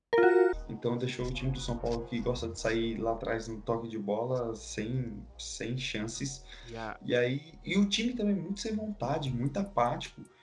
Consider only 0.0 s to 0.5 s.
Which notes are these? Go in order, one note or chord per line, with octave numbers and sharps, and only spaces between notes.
A#4
F4
F#4